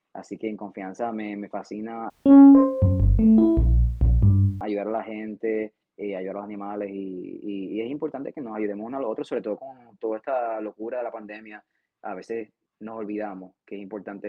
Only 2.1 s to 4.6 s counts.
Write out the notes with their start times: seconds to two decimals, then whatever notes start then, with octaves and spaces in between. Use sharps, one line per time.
2.26 C#4
2.55 C5
2.82 F#2
3.00 G1
3.19 A3
3.38 E4
3.57 A#1
4.01 A#1
4.22 G2